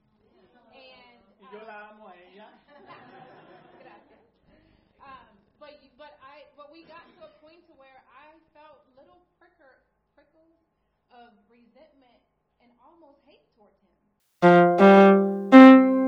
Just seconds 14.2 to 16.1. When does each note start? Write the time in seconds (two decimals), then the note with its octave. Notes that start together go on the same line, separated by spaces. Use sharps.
14.43 F3
14.79 G3
15.53 C4